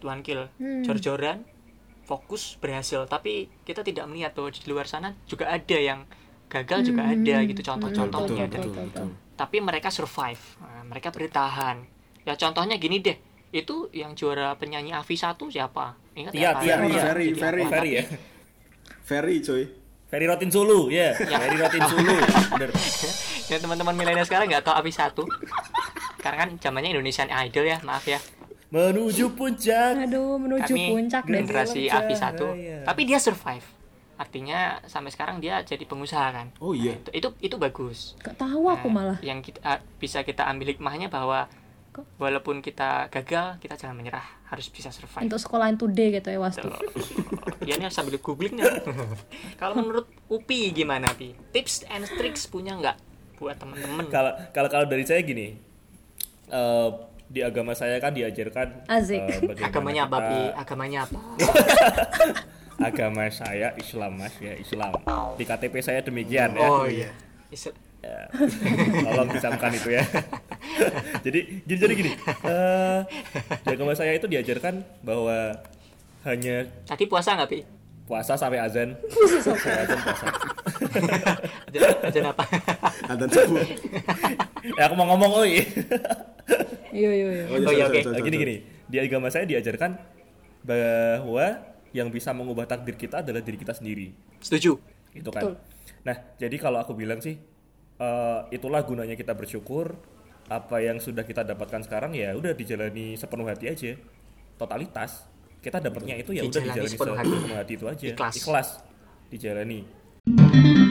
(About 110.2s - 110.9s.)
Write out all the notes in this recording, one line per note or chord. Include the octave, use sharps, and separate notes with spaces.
A#3
G2 D3 G3
D3 C4
D4
G3 C4